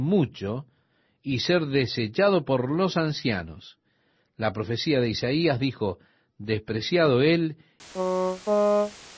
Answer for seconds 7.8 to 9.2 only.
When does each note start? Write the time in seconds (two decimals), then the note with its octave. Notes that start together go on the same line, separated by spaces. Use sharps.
7.97 F#3
8.47 G#3